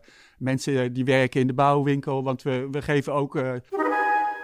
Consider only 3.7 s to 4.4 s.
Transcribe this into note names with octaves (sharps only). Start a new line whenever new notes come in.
G4
D#4
B4
G#5